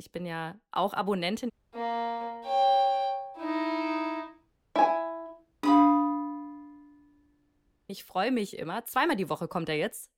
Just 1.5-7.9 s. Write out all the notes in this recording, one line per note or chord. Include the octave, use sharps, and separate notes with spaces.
A#3
C#5 G5
D#4 E4
E4 G#5
D4 F4 B5 D#6